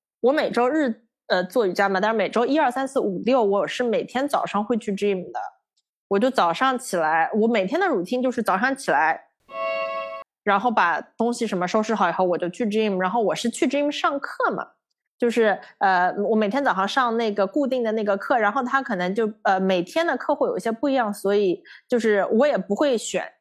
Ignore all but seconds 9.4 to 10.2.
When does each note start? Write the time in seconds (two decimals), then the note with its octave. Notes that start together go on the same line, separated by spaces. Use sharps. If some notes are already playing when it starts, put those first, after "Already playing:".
9.53 C#5 E5